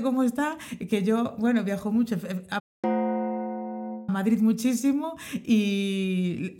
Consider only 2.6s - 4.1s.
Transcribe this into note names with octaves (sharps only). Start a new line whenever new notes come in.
A3 F4 C5 F#5 A#5 C7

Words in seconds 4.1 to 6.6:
Madrid muchísimo y